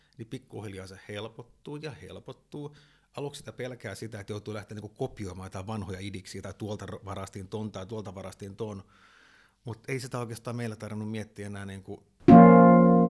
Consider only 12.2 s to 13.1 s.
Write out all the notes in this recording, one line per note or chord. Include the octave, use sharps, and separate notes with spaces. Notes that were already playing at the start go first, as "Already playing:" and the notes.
F3 A#3 C#4 F4